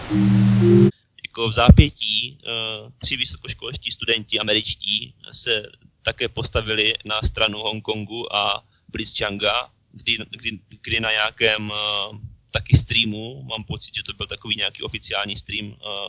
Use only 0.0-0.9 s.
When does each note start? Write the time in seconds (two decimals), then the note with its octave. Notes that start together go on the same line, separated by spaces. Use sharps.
0.10 A#2 G3 D#4
0.61 F4
0.69 C3 G3 G4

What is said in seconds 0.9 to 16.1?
jako v zápětí uh, tři vysokoškolští studenti američtí se také postavili na stranu Hongkongu a Blitzchanga, kdy, kdy, kdy na nějakém uh, taky streamu, mám pocit, že to byl takový nějaký oficiální stream uh,